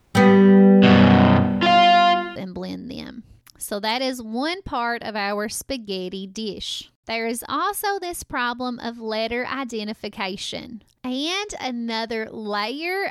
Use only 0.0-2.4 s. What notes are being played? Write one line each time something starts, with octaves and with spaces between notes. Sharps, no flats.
G3 B3
F#2 B2
F4 F5